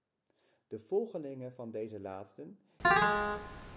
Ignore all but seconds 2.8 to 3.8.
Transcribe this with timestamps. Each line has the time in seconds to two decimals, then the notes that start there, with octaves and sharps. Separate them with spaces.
2.85 F4
2.91 G4
2.96 G#4
3.02 G#3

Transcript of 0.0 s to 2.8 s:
De volgelingen van deze laatsten